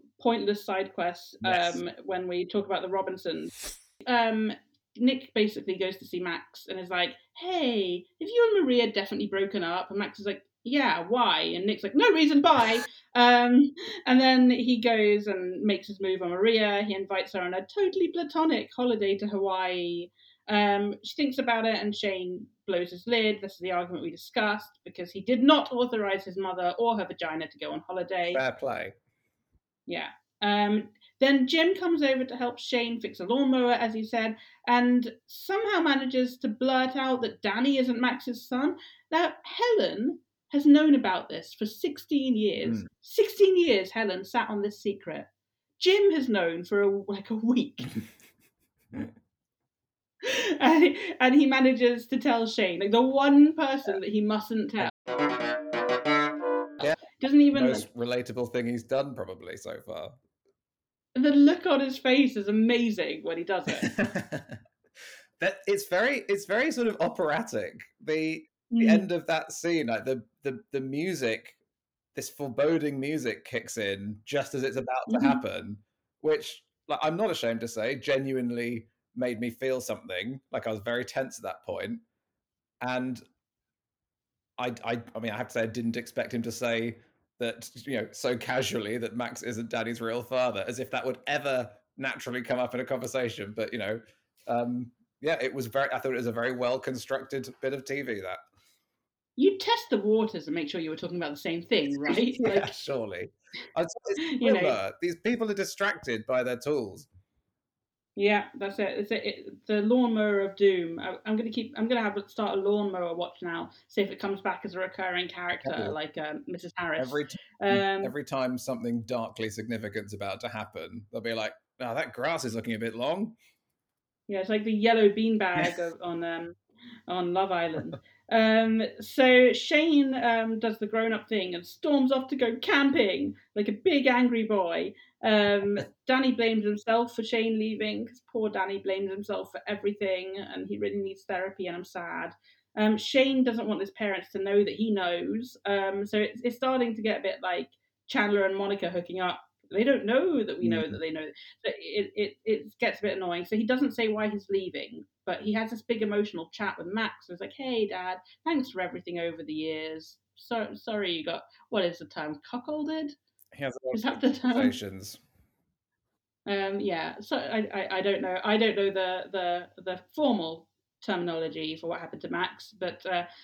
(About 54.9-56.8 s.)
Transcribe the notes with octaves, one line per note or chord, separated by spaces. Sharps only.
B2 D4 F4 B4
D3
B2
A#2
A#2 B3 F4 B4 D5
B2
D3
D4 F4 B4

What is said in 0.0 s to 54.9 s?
pointless side quests Yes. um, when we talk about the Robinsons. Um, Nick basically goes to see Max and is like, "Hey, have you and Maria definitely broken up?" And Max is like, "Yeah, why?" And Nick's like, "No reason, bye." um, and then he goes and makes his move on Maria. He invites her on a totally platonic holiday to Hawaii. Um, she thinks about it, and Shane blows his lid. This is the argument we discussed because he did not authorize his mother or her vagina to go on holiday. fair play Yeah. Um, then Jim comes over to help Shane fix a lawnmower, as he said, and somehow manages to blurt out that Danny isn't Max's son. Now, Helen has known about this for 16 years. Mm. 16 years Helen sat on this secret. Jim has known for a, like a week. and, and he manages to tell Shane, like the one person that he mustn't tell.